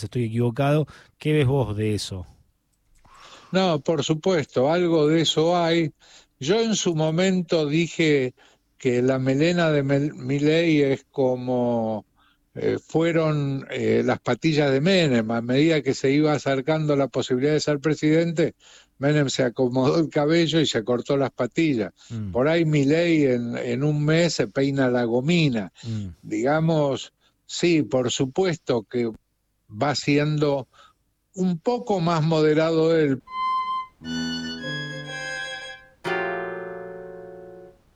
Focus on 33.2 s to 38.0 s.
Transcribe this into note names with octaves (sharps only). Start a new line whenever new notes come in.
C6
E2 F#6 A6
D3 C5 G#6
C5 G5 G#6
A#2 F3 F#3 A3 F4 G4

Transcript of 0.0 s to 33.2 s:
estoy equivocado. ¿Qué ves vos de eso? No, por supuesto, algo de eso hay. Yo en su momento dije que la melena de Milei es como eh, fueron eh, las patillas de Menem. A medida que se iba acercando la posibilidad de ser presidente, Menem se acomodó el cabello y se cortó las patillas. Mm. Por ahí Milei en, en, un mes se peina la gomina. Mm. Digamos, sí, por supuesto que va siendo un poco más moderado del